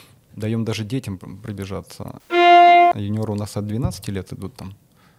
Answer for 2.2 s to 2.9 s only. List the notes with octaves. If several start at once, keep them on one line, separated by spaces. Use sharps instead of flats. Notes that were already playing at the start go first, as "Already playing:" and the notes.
F4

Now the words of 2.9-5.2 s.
Юниоры у нас от 12 лет идут там.